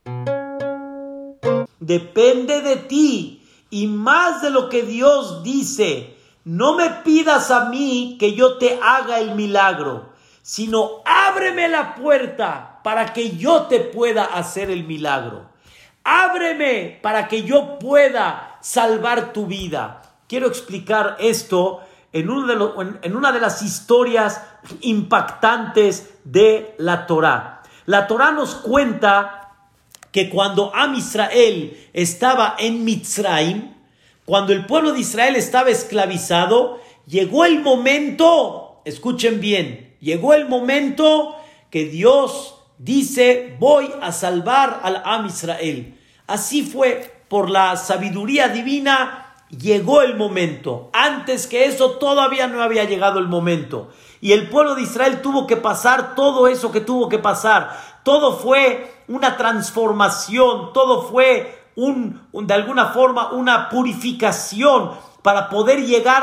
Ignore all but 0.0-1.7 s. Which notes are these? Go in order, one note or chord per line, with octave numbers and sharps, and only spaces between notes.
B2
C#4
C#4
C#3 A#3 C5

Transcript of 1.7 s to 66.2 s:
Depende de ti. Y más de lo que Dios dice, no me pidas a mí que yo te haga el milagro, sino ábreme la puerta para que yo te pueda hacer el milagro. Ábreme para que yo pueda salvar tu vida. Quiero explicar esto en, uno de en una de las historias impactantes de la Torah. La Torah nos cuenta que cuando Am Israel estaba en Mitzrayim, cuando el pueblo de Israel estaba esclavizado, llegó el momento, escuchen bien, llegó el momento que Dios dice, voy a salvar al Am Israel. Así fue, por la sabiduría divina, llegó el momento. Antes que eso todavía no había llegado el momento. Y el pueblo de Israel tuvo que pasar todo eso que tuvo que pasar. Todo fue una transformación, todo fue un, de alguna forma una purificación para poder llegar